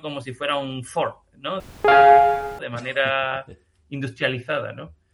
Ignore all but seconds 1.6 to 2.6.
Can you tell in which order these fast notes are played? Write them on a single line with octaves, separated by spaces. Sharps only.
G#4 F5 G#5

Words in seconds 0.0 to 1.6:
Como si fuera un Ford, ¿no?